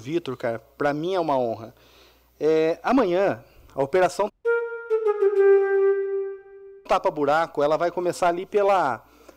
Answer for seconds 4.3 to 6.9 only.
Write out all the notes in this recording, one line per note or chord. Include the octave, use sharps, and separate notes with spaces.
A#4
A4
G#4
G4
G4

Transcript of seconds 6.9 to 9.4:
Tapa Buraco, ela vai começar ali pela